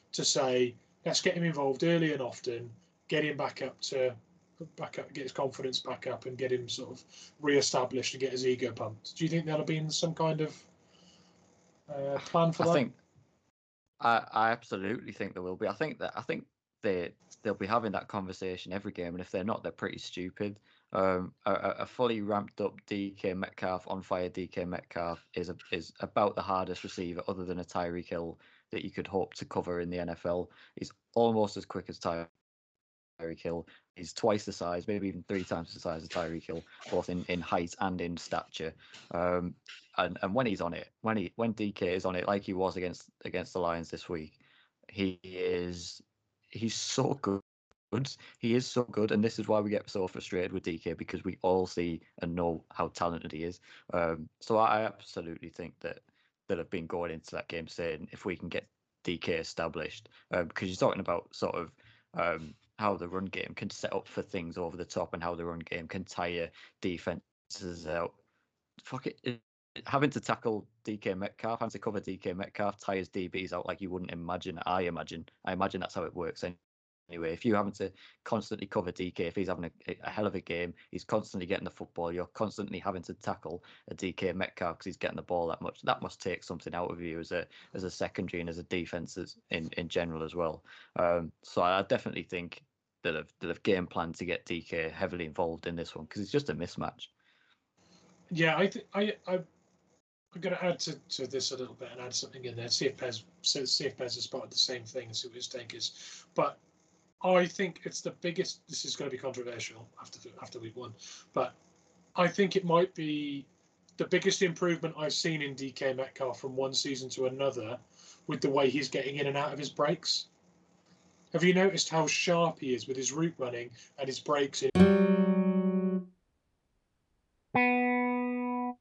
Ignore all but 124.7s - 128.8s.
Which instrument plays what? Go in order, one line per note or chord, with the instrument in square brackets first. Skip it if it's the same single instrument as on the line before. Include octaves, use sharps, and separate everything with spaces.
[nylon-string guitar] F#3 G3
[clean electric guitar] B3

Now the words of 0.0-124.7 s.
to say let's get him involved early and often, get him back up to back up, get his confidence back up, and get him sort of re-established and get his ego pumped. Do you think there'll be been some kind of uh, plan for I that? I think I, I absolutely think there will be. I think that I think they they'll be having that conversation every game, and if they're not, they're pretty stupid. Um, a, a, fully ramped up DK Metcalf on fire DK Metcalf is a, is about the hardest receiver other than a Tyreek Hill that you could hope to cover in the NFL. He's almost as quick as Tyreek Tyreek Hill. is twice the size, maybe even three times the size of Tyreek Hill, both in, in height and in stature. Um, and and when he's on it, when he when DK is on it, like he was against against the Lions this week, he is he's so good. He is so good, and this is why we get so frustrated with DK because we all see and know how talented he is. Um, so I absolutely think that that have been going into that game saying if we can get DK established, um, because you're talking about sort of um, how the run game can set up for things over the top and how the run game can tire defenses out. Fuck it. Having to tackle DK Metcalf, having to cover DK Metcalf tires DBs out like you wouldn't imagine. I imagine. I imagine that's how it works anyway. If you're having to constantly cover DK, if he's having a, a, hell of a game, he's constantly getting the football, you're constantly having to tackle a DK Metcalf because he's getting the ball that much. That must take something out of you as a as a secondary and as a defense in in general as well. Um, so I definitely think that have that have game planned to get DK heavily involved in this one because it's just a mismatch. Yeah, I think I I I'm going to add to, to this a little bit and add something in there. See if Pez see if Pez has spotted the same thing see what his take is. But I think it's the biggest. This is going to be controversial after after week one, but I think it might be the biggest improvement I've seen in DK Metcalf from one season to another, with the way he's getting in and out of his breaks. Have you noticed how sharp he is with his route running and his breaks and